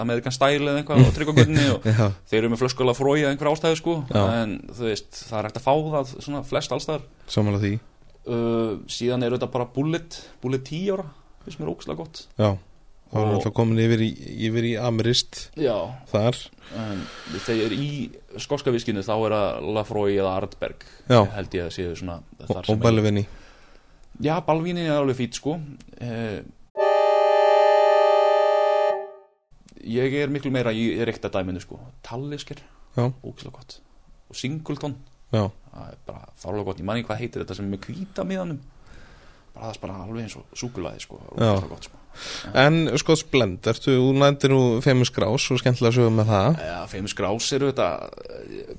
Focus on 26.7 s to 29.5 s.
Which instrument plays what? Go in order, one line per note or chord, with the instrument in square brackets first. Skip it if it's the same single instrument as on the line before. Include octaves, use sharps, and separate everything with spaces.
[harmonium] G4 G#4 D5 D#5 A5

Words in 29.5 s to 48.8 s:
Ég er miklu meira í reykta dæminu sko. Tallisker, ógislega gott. Og Singleton, já, það er bara fárlega gott. Ég man ekki hvað heitir þetta sem er með hvíta miðanum. Bara það er bara alveg eins og súkulaði sko. Ógislega gott sko En sko splend, ertu, þú nændir nú Femus Grás og skemmtilega sögum með það. Já, Famous Grás eru þetta eh,